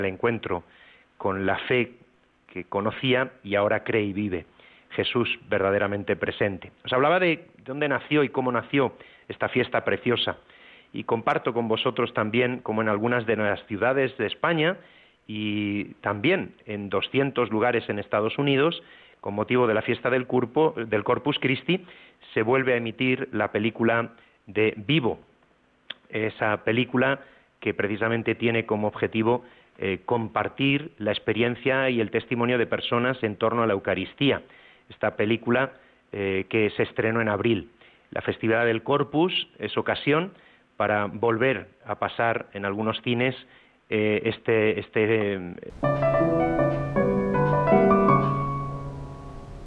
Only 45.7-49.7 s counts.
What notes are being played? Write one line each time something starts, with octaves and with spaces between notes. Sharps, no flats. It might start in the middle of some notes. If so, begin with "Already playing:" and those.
C#3 D5
E5
D5
E3 B3 E5
F#5
C#3 D5
G3 B3 C#5
D3 B4
D5
E5
G3 A#3 F#5
D6
C#3 C#6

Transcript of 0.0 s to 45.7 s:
el encuentro con la fe que conocía y ahora cree y vive. Jesús verdaderamente presente. Os hablaba de dónde nació y cómo nació esta fiesta preciosa y comparto con vosotros también como en algunas de las ciudades de España y también en 200 lugares en Estados Unidos con motivo de la fiesta del, del Corpus Christi, se vuelve a emitir la película de Vivo, esa película que precisamente tiene como objetivo eh, compartir la experiencia y el testimonio de personas en torno a la Eucaristía. Esta película eh, que se estrenó en abril. La festividad del Corpus es ocasión para volver a pasar en algunos cines eh, este, este